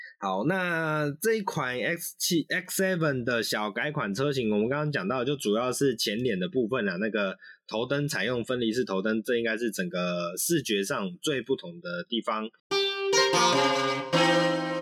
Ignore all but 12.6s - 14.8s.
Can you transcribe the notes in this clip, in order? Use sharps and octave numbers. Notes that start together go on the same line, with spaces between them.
G4
A#4 C5
F3 A#3
C3
E3 C4 D#4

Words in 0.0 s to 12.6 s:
好，那这一款 X 七 X Seven 的小改款车型，我们刚刚讲到，就主要是前脸的部分啊，那个头灯采用分离式头灯，这应该是整个视觉上最不同的地方。